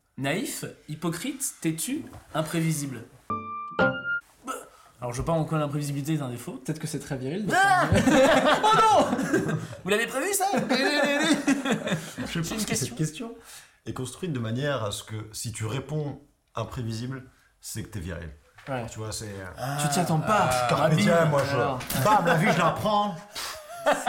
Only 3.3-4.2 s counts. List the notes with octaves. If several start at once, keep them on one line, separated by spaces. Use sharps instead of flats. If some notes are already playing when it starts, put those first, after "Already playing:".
Already playing: G2 A3 D6
F2 C3 G3 C4 F6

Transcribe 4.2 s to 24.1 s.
Bah, Alors je veux pas en quoi l'imprévisibilité est un défaut. Peut-être que c'est très viril. Ah oh non Vous l'avez prévu ça? Je pense que cette question est construite de manière à ce que si tu réponds imprévisible, c'est que t'es viril. Ouais. Tu vois, c'est. euh, Tu t'y attends pas. Carpe diem, moi je. alors. Bam, la vie, je la prends.